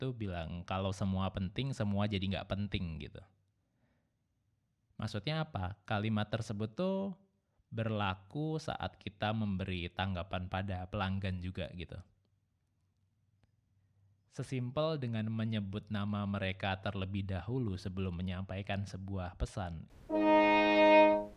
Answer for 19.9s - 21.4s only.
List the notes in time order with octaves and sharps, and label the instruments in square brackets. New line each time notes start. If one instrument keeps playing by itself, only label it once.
[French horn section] G#2 D#4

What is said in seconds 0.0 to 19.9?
tuh bilang kalau semua penting semua jadi nggak penting gitu. Maksudnya apa? Kalimat tersebut tuh berlaku saat kita memberi tanggapan pada pelanggan juga gitu. Sesimpel dengan menyebut nama mereka terlebih dahulu sebelum menyampaikan sebuah pesan,